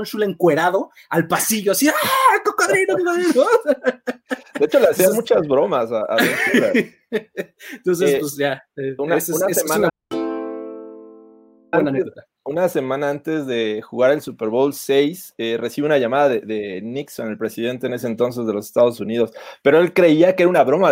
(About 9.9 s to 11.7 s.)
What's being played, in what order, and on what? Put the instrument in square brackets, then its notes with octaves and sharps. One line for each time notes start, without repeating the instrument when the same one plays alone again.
[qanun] A3 C4 A4 [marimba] E4